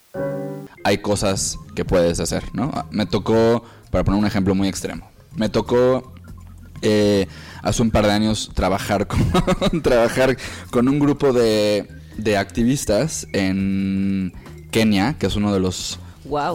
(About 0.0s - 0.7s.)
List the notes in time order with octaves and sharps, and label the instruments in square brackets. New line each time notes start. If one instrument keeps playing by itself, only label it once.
[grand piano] D3 G3 C#4 G4 B4 [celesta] C#5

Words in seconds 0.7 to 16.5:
hay cosas que puedes hacer, ¿no? Me tocó, para poner un ejemplo muy extremo, me tocó eh, hace un par de años trabajar con, trabajar con un grupo de, de activistas en Kenia, que es uno de los Wow.